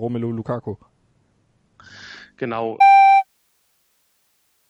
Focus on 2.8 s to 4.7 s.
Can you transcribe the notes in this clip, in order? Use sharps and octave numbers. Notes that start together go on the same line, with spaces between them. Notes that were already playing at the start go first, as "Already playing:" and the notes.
Already playing: G5